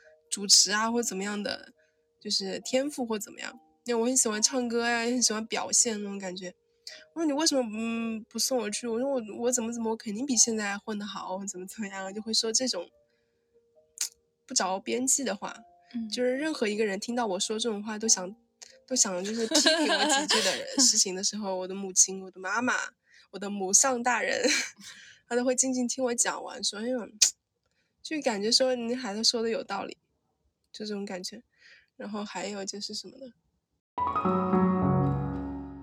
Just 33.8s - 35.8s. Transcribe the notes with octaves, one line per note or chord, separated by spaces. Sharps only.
B5
C#6
D#6
F#3 E6
F#3
C#2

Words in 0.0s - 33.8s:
主持啊或怎么样的，就是天赋或怎么样。因为我很喜欢唱歌呀、也很喜欢表现那种感觉。我说你为什么嗯不送我去？我说我我怎么怎么，我肯定比现在混得好，怎么怎么样，就会说这种。不着边际的话，嗯，就是任何一个人听到我说这种话，都想都想就是批评我几句的人 事情的时候，我的母亲、我的妈妈、我的母上大人，他都会静静听我讲完，说：“哎呦，就感觉说你孩子说的有道理，就这种感觉。”然后还有就是什么呢？